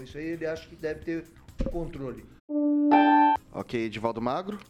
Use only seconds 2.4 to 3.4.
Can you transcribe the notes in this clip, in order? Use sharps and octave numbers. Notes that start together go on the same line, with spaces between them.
D4
G5 A5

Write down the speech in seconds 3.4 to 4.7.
Ok, Edivaldo Magro.